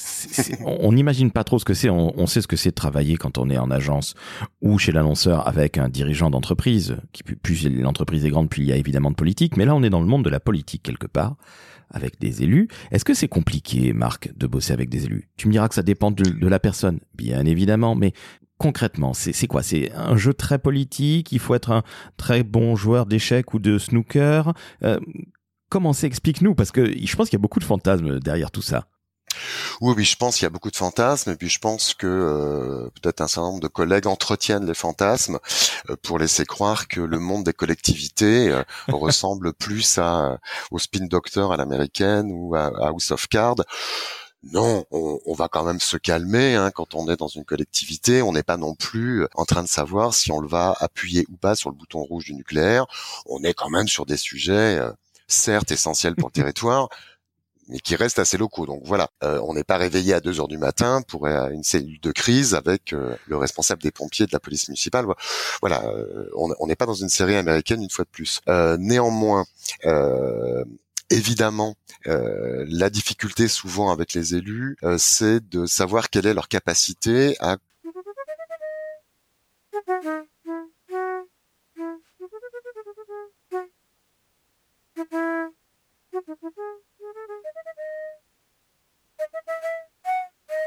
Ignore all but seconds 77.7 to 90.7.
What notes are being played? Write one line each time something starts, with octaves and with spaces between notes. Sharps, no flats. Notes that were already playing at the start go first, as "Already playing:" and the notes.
E4
F#4
G#4
C#5
D#5
E5
E5
D#5
G#4
F#4
D#4
E4
F#4
E4
F#4
A4
B4
B4
B4
A4
G#4
A4
G#4
F#4
E4
E4
F#4
D#4
E4
G#4
G#4
A4
G#4
D#5
E5
E5
D#5
D#5
E5
E5
E5
F#5
D#5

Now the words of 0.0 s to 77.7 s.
on n'imagine pas trop ce que c'est. On, sait ce que c'est de travailler quand on est en agence ou chez l'annonceur avec un dirigeant d'entreprise. Qui plus l'entreprise est grande, plus il y a évidemment de politique. Mais là, on est dans le monde de la politique quelque part avec des élus. Est-ce que c'est compliqué, Marc, de bosser avec des élus? Tu me diras que ça dépend de, la personne, bien évidemment, mais concrètement, c'est quoi? C'est un jeu très politique? Il faut être un très bon joueur d'échecs ou de snooker? Euh, comment c'est Explique-nous, parce que je pense qu'il y a beaucoup de fantasmes derrière tout ça. Oui, oui, je pense qu'il y a beaucoup de fantasmes, et puis je pense que euh, peut-être un certain nombre de collègues entretiennent les fantasmes euh, pour laisser croire que le monde des collectivités euh, ressemble plus à au spin doctor à l'américaine ou à, House of Cards. Non, on, va quand même se calmer hein, quand on est dans une collectivité. On n'est pas non plus en train de savoir si on le va appuyer ou pas sur le bouton rouge du nucléaire. On est quand même sur des sujets certes essentiel pour le territoire, mais qui restent assez locaux. Donc voilà, euh, on n'est pas réveillé à 2 heures du matin pour une cellule de crise avec le responsable des pompiers de la police municipale. Voilà, on n'est pas dans une série américaine une fois de plus. néanmoins, évidemment, la difficulté souvent avec les élus, c'est de savoir quelle est leur capacité à